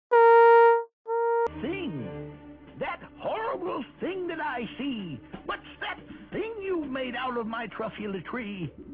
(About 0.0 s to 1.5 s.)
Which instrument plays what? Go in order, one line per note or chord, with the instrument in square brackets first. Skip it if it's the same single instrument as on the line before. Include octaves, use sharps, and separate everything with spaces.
[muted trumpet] A#4
A#4